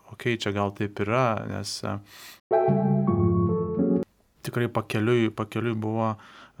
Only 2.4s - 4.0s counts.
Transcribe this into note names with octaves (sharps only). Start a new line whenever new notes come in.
F#4 A4 E5 G5 G#5
C#3 G3 G#3
F2 G#2 F3 G#3 F4 C#6
E3 A4
F#3 A#3 C#4 F#4 G#4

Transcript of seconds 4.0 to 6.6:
tikrai pakeliui, pakeliui buvo a,